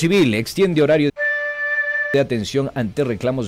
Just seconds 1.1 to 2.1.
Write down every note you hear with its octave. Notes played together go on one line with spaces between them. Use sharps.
D5